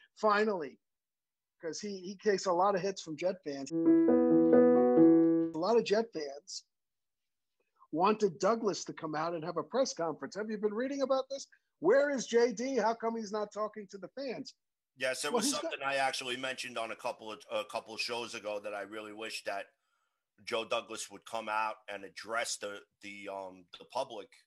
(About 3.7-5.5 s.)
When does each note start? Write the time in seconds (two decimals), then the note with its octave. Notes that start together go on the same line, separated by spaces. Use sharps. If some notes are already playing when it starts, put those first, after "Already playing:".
Already playing: E3
3.86 E4
4.08 B3
4.30 E3
4.53 B3
4.75 F#4
4.97 E3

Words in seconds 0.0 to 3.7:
Finally, because he, he takes a lot of hits from Jet fans.